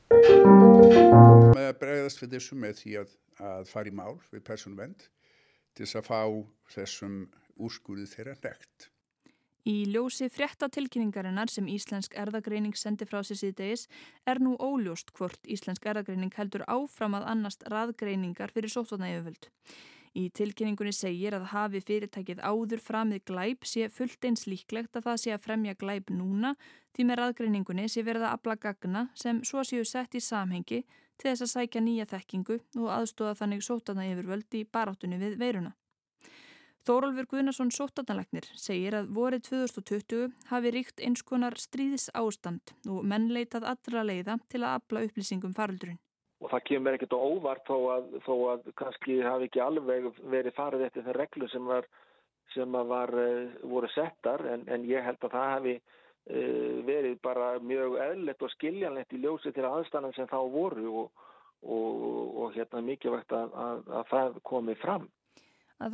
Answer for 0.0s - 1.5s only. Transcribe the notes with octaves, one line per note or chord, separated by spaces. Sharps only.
A#4
G4
G3
A#3
A#4
F4
A#2
A#3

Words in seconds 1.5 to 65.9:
með að bregðast við þessu með því að, að fara í mál við persónum end til þess að fá þessum úrskurði þeirra nekt. Í ljósi fréttatilkynningarinnar sem Íslensk erðagreining sendi frá sér síðdegis er nú óljóst hvort Íslensk erðagreining heldur áfram að annast raðgreiningar fyrir sótvarnægjöföld. Í tilkynningunni segir að hafi fyrirtækið áður framið glæp sé fullt eins líklegt að það sé að fremja glæp núna því með raðgreiningunni sé verið að abla gagna sem svo séu sett í samhengi til þess að sækja nýja þekkingu og aðstóða þannig sótana yfirvöld í baráttunni við veiruna. Þórólfur Guðnarsson sótanalegnir segir að vorið 2020 hafi ríkt eins konar stríðis ástand og menn leitað allra leiða til að afla upplýsingum faraldurinn. Og það kemur ekkert á óvart þó að, þó að kannski hafi ekki alveg verið farið eftir það reglu sem, var, sem var, eh, voru settar en, en ég held að það hafi Eh, verið bara mjög eðlert og skiljanlegt í ljósi til aðstæðan sem þá voru og, og, og hérna mikilvægt að, að, að það komi fram. Að